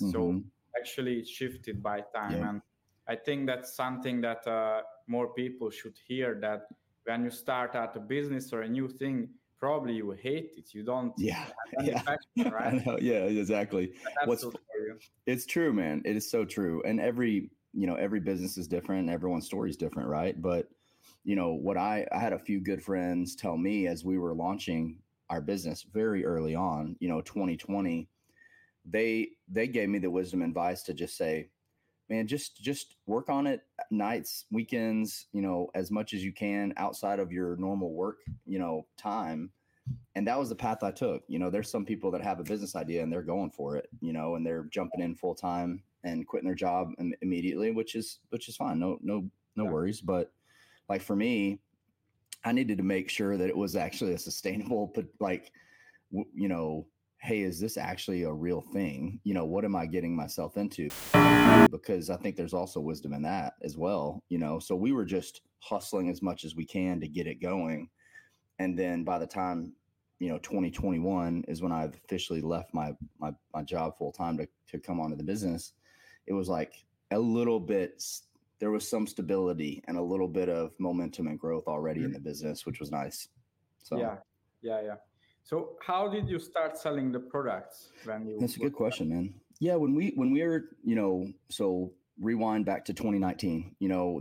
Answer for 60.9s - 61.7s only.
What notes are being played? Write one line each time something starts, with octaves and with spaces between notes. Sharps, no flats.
A#1
A#2 G#3 E4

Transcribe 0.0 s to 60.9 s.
Mm-hmm. So actually, it shifted by time yeah. and I think that's something that uh, more people should hear that when you start out a business or a new thing, probably you hate it. You don't. Yeah. Yeah. Passion, right? yeah. Exactly. What's it's true, man. It is so true. And every you know every business is different. Everyone's story is different, right? But you know what I I had a few good friends tell me as we were launching our business very early on. You know, 2020. They they gave me the wisdom advice to just say man, just just work on it nights, weekends, you know, as much as you can outside of your normal work, you know, time. And that was the path I took. You know, there's some people that have a business idea and they're going for it, you know, and they're jumping in full time and quitting their job immediately, which is which is fine. No no no yeah. worries, but like for me, I needed to make sure that it was actually a sustainable but like you know hey, is this actually a real thing? You know, what am I getting myself into?